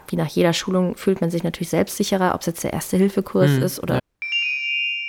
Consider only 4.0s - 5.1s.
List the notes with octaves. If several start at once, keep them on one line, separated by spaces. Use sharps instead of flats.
D7
F7
D#7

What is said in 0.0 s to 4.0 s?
wie nach jeder Schulung fühlt man sich natürlich selbstsicherer, ob es jetzt der Erste-Hilfe-Kurs mhm, ist oder